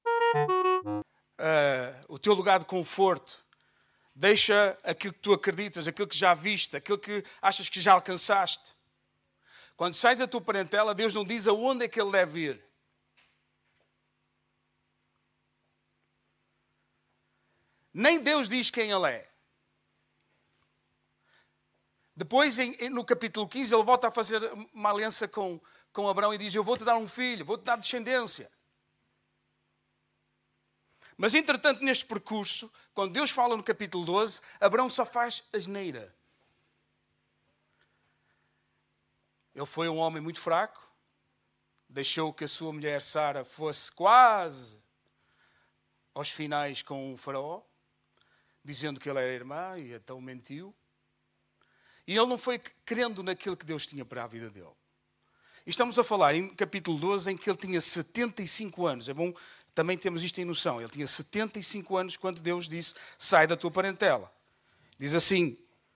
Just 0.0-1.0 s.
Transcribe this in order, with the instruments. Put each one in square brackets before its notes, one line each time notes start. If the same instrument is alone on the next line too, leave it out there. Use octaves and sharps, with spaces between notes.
[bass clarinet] A#4
A#4
D3
F#4
F#4
G#2